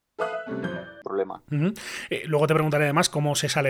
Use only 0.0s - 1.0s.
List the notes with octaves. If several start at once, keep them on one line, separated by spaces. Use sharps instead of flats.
A4 B4 E5 F5 D#6 F#6
E5
C3 G3 A3 C#4
A1 F2 F#3 C5 G6
D5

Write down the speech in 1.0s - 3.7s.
problema. Eh, luego te preguntaré además cómo se sale